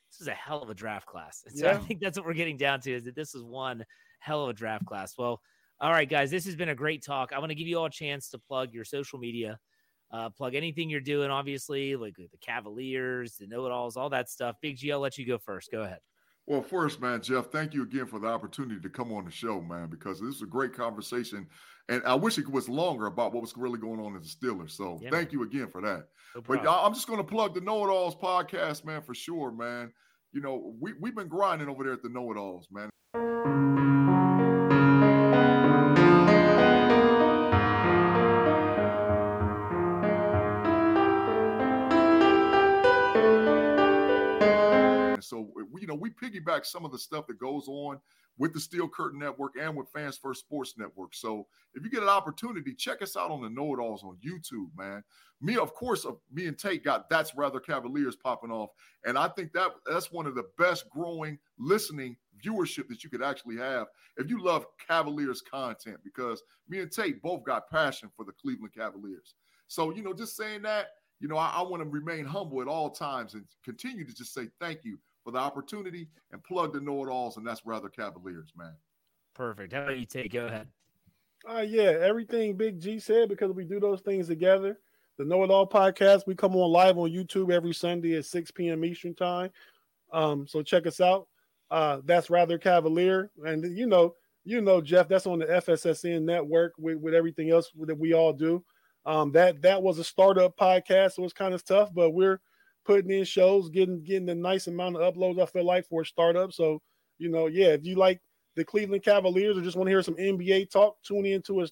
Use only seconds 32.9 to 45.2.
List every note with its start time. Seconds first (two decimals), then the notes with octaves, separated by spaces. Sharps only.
33.14 A#3
33.45 C#3
33.77 C#3
34.07 F#3
34.39 A#3
34.70 C#3
35.01 G#3
35.33 B3
35.64 D3
35.96 F3
36.27 G#3
36.58 B3
36.90 A#3
37.20 D#4
37.52 G#2
37.83 F3
38.15 A#3
38.46 D#4
38.77 G#3
39.09 G#2
39.40 G#2
39.71 F3
40.03 G#3
40.33 G#2
40.65 E4
40.96 G4
41.27 A3
41.59 C4
41.91 E4
42.21 G4
42.53 G4
42.84 B4
43.15 A3
43.46 D4
43.78 G4
44.09 B4
44.41 G#3
44.72 C4